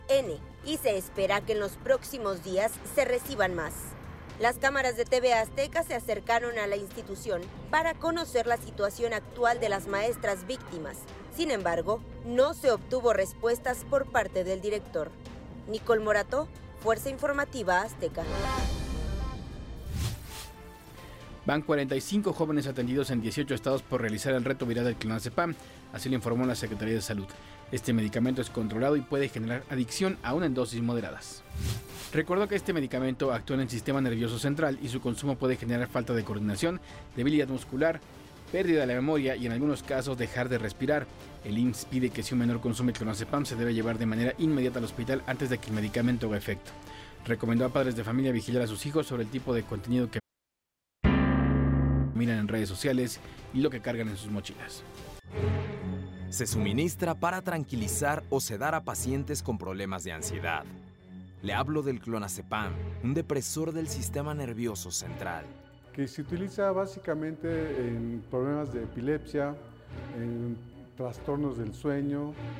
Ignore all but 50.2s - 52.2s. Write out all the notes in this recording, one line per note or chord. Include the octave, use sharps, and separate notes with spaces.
C#2 G3 A#3 C4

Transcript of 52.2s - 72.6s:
miran en redes sociales y lo que cargan en sus mochilas. Se suministra para tranquilizar o sedar a pacientes con problemas de ansiedad. Le hablo del clonazepam, un depresor del sistema nervioso central. Que se utiliza básicamente en problemas de epilepsia, en trastornos del sueño